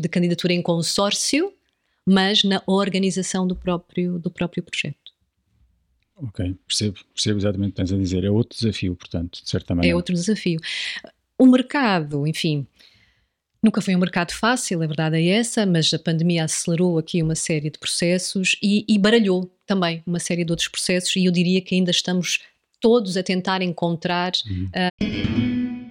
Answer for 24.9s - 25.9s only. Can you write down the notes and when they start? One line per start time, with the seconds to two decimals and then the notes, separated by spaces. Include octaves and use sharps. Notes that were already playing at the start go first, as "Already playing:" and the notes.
25.01 G#3
25.12 G2
25.24 A2
25.35 B3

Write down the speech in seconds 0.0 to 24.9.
de candidatura em consórcio, mas na organização do próprio, do próprio projeto. Ok, percebo, percebo exatamente o que estás a dizer. É outro desafio, portanto, de certa maneira. É outro desafio. O mercado, enfim, Nunca foi um mercado fácil, a verdade é essa, mas a pandemia acelerou aqui uma série de processos e, e baralhou também uma série de outros processos, e eu diria que ainda estamos todos a tentar encontrar uhum.